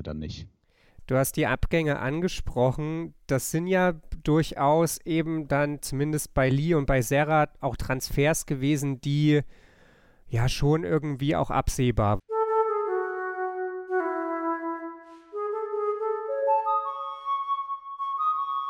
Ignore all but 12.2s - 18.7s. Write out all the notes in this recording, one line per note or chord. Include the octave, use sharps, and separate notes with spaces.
A4
A4
G#4
F#4
F#4
E4
G#4
A4
G#4
A4
C#5
A5
D#6
C#6
C#6
D#6
C#6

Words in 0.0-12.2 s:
dann nicht. Du hast die Abgänge angesprochen. Das sind ja durchaus eben dann zumindest bei Lee und bei Serra auch Transfers gewesen, die ja schon irgendwie auch absehbar